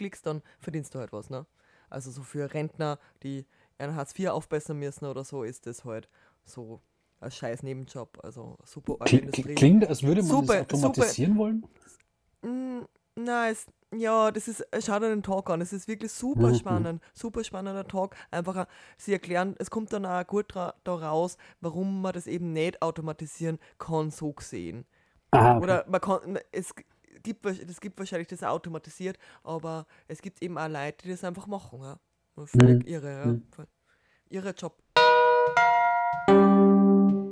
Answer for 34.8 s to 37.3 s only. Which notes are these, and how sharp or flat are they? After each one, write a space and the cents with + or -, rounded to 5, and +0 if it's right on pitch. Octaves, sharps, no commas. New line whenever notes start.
B4 -30 D#5 +0
F5 +10 A#5 +40
G3 +15 C#4 +0 G4 +0